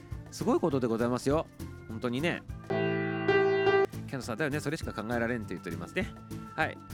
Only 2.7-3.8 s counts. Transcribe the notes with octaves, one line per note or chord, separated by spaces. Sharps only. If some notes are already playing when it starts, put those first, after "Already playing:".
Already playing: A2 E3 G4
G4
G4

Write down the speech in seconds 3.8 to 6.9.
ャノさんだよねそれしか考えられんと言っておりますねはい